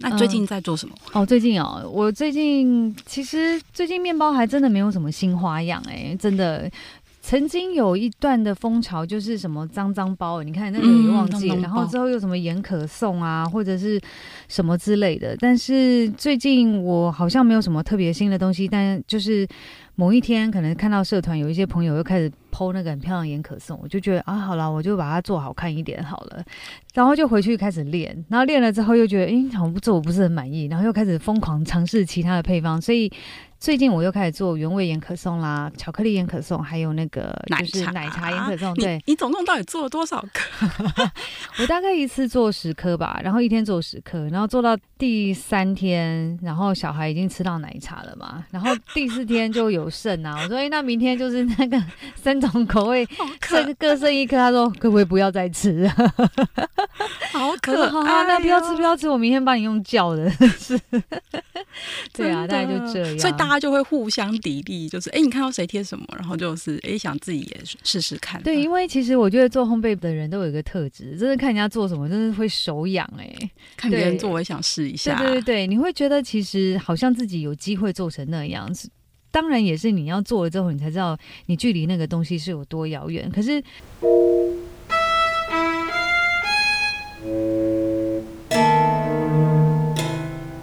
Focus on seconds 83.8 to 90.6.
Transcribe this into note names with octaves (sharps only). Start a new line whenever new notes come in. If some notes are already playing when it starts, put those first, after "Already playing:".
F4 A#4 D#5 E5
E5
E4
F5
G#5
A2
D#3 A#3 B3 A4 E5 A5
C3 E3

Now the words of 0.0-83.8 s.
那你最近在做什么？嗯、哦，最近哦，我最近其实最近面包还真的没有什么新花样哎、欸，真的。曾经有一段的风潮，就是什么脏脏包，你看那个也忘记然后之后又什么盐可颂啊，或者是什么之类的。但是最近我好像没有什么特别新的东西，但就是 某一天可能看到社团有一些朋友又开始 po 那个很漂亮的盐可颂，我就觉得啊，好了，我就把它做好看一点好了，然后就回去开始练，然后练了之后又觉得，哎，好像做我不是很满意，然后又开始疯狂尝试其他的配方，所以。最近我又开始做原味盐可颂啦，巧克力盐可颂，还有那个就是奶茶盐可颂。对，你总共到底做了多少颗？我大概一次做十颗吧，然后一天做十颗，然后做到第三天，然后小孩已经吃到奶茶了嘛，然后第四天就有剩啊。我说，哎，那明天就是那个三种口味，剩各剩一颗。他说，可不可以不要再吃啊？好可爱、啊，那不要吃，不要吃，我明天帮你用叫的。是，对啊，大概就这样。所以大家就会互相砥砺，就是哎，你看到谁贴什么，然后就是哎，想自己也试试看。对，因为其实我觉得做烘焙的人都有一个特质，真的看人家做什么，真的会手痒哎。看别人做，我也想试一下。对对对对，你会觉得其实好像自己有机会做成那样子。当然也是你要做了之后，你才知道你距离那个东西是有多遥远。可是